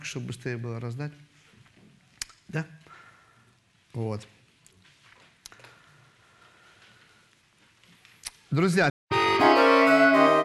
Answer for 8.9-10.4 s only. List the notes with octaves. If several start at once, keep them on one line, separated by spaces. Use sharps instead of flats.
G4 A4 A#5 D#6
C#4 D#4 F4 G#4 E5 F#5 G#5
A#4 C5 D5 D6
D3 E6 F#6
D#3 G4 D#5 C6